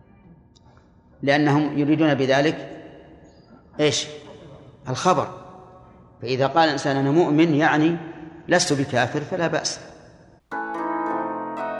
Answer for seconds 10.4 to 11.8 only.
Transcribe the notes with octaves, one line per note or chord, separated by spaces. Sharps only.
E3 A3 C#4 B4
E3 D#4
C3 F3 A3
D#4 F#4 D#5 E5